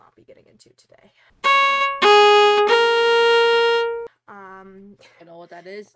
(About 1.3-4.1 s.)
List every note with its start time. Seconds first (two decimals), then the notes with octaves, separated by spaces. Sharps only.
1.44 C#5
2.01 G#4
2.68 A#4